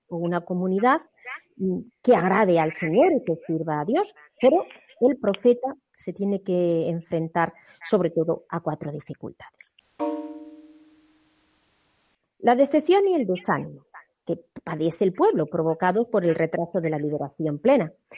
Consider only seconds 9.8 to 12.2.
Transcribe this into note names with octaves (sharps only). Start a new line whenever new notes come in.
D4 D#4 A#4 D5 F5 A#5